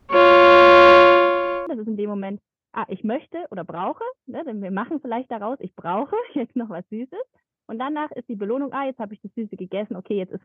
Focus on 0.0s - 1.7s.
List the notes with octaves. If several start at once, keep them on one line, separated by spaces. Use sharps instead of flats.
F4 C#5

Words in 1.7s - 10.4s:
Das ist in dem Moment, ah, ich möchte oder brauche, ne? denn wir machen vielleicht daraus, ich brauche jetzt noch was Süßes. Und danach ist die Belohnung, ah, jetzt habe ich das Süße gegessen, okay, jetzt ist